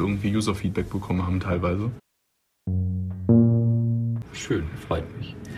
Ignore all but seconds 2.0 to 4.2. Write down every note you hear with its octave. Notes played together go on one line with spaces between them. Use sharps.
F#2
A#2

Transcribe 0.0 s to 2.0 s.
irgendwie User-Feedback bekommen haben teilweise.